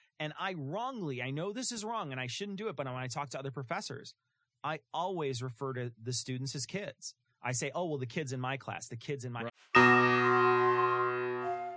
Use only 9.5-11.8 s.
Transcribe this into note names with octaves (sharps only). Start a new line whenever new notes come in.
B2 F#4 A#5 D6 D#6 A#6 E7
C6
F5